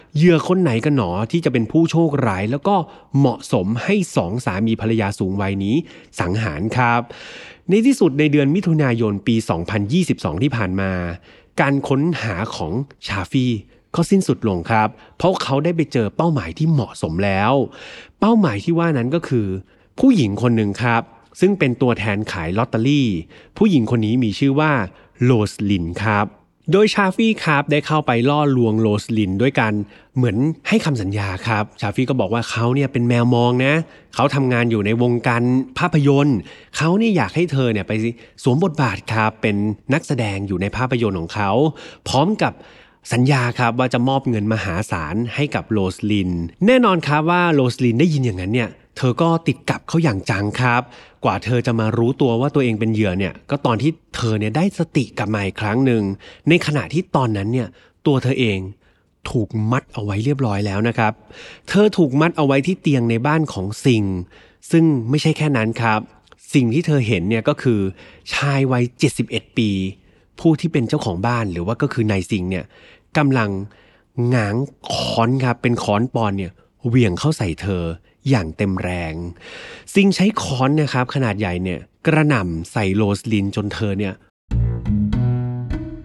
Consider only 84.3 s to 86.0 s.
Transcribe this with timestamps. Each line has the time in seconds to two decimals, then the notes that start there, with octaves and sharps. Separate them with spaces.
84.51 A#1
84.85 D2 G#2
85.13 B2
85.70 D#4 E4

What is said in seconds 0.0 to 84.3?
เหยื่อคนไหนกันหนอที่จะเป็นผู้โชคร้ายแล้วก็เหมาะสมให้สองสามีภรรยาสูงวัยนี้สังหารครับในที่สุดในเดือนมิถุนายนปี 2022 ที่ผ่านมา การค้นหาของชาฟีก็สิ้นสุดลงครับ เพราะเขาได้ไปเจอเป้าหมายที่เหมาะสมแล้วเป้าหมายที่ว่านั้นก็คือผู้หญิงคนหนึ่งครับซึ่งเป็นตัวแทนขายลอตเตอรี่ผู้หญิงคนนี้มีชื่อว่าโรสลินครับโดยชาฟี่ครับได้เข้าไปล่อลวงโรสลินด้วยการเหมือนให้คำสัญญาครับ ชาฟี่ก็บอกว่าเขาเนี่ยเป็นแมวมองนะเขาทำงานอยู่ในวงการภาพยนตร์เขานี่อยากให้เธอเนี่ยไปสวมบทบาทครับเป็นนักแสดงอยู่ในภาพยนตร์ของเขาพร้อมกับสัญญาครับว่าจะมอบเงินมหาศาลให้กับโรสลินแน่นอนครับว่าโรสลินได้ยินอย่างนั้นเนี่ย เธอก็ติดกับเขาอย่างจังครับกว่าเธอจะมารู้ตัวว่าตัวเองเป็นเหยื่อเนี่ยก็ตอนที่เธอเนี่ยได้สติกลับมาอีกครั้งหนึ่งในขณะที่ตอนนั้นเนี่ยตัวเธอเองถูกมัดเอาไว้เรียบร้อยแล้วนะครับเธอถูกมัดเอาไว้ที่เตียงในบ้านของสิงซึ่งไม่ใช่แค่นั้นครับสิ่งที่เธอเห็นเนี่ยก็คือชายวัย 71 ปี ผู้ที่เป็นเจ้าของบ้านหรือว่าก็คือนายสิงเนี่ยกำลังง้างค้อนครับเป็นค้อนปอนด์เนี่ยเหวี่ยงเข้าใส่เธออย่างเต็มแรงสิงห์ใช้ค้อนนะครับขนาดใหญ่เนี่ยกระหน่ำใส่โรสลินจนเธอเนี่ย